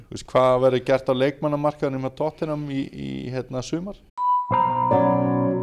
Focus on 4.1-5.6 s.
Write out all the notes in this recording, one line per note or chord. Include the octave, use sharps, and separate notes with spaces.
B5
B1 C5 A#5
F#3 C#4 D5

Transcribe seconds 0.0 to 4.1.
Þú veist, hvað verður gert á leikmannamarkaðunum með Tottenham í, í hérna sumar?